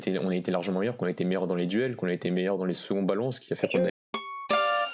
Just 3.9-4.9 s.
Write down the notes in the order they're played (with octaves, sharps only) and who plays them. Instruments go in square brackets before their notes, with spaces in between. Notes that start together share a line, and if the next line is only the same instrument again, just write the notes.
[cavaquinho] C#6
[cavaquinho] D5 F5 [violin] F6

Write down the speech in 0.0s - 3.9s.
été on a été largement meilleur, qu'on a été meilleur dans les duels, qu'on a été meilleur dans les seconds ballons, ce qui a fait qu'on a.